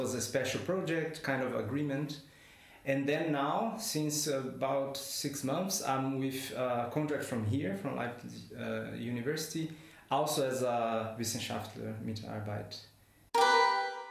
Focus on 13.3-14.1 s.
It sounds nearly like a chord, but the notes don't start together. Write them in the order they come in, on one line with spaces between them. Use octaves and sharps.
A#4 G4 B4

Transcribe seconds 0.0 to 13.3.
it was a special project, kind of agreement. And then now, since about six months, I'm with a contract from here, from Leibniz uh, University, also as a Wissenschaftler Mitarbeit.